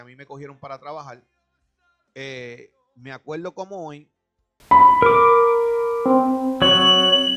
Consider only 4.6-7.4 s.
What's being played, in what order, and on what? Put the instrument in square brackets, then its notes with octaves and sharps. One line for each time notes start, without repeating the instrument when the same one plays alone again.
[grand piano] B5
[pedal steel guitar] A#4 D6
[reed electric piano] C4
[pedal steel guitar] F#3 C#5 [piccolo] F#7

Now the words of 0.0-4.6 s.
mí me cogieron para trabajar. Eh, me acuerdo como hoy